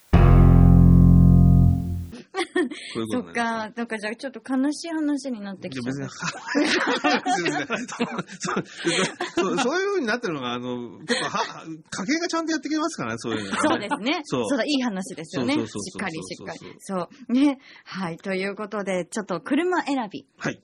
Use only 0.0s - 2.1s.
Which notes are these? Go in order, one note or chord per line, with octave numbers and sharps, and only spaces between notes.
F1 F2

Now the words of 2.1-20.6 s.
そういうそっ。か。なんかじゃあちょっと悲しい話になってきちゃ別に、う。そうそうそういう風になってるのが、あの、結構は、家計がちゃんとやってきますからね、そういうの、ね。そうですね。そうそうだ、いい話ですよね。しそうそうそうそうっかりしっかりそう。そう。ね。はい。ということで、ちょっと車選びはい。